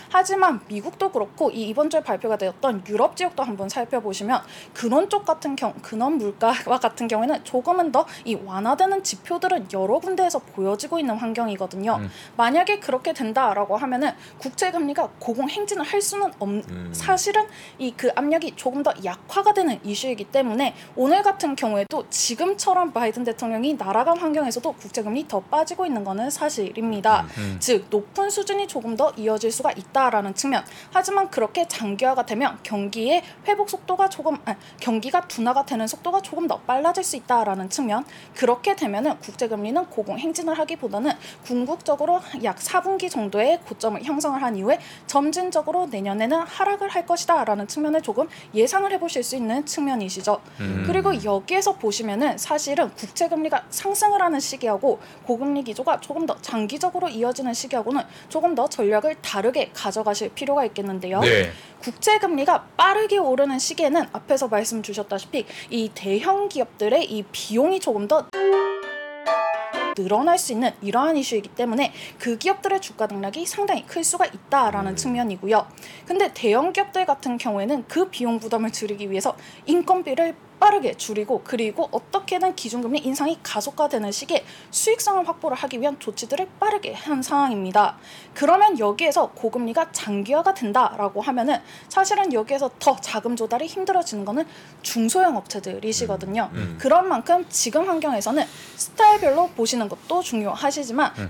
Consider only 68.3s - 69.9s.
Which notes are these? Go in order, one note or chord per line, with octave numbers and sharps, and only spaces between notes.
G4 C#5
A#4 D5 D#5
D4
E5 G#5 A5 D6
A3
D4 F4 B4 C5